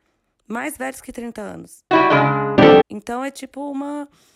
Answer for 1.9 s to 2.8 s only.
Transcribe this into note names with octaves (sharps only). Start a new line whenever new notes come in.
G3 E4 F#4
C#3 G#3 D4
B2 F3 G3 C4 D4 G4 A4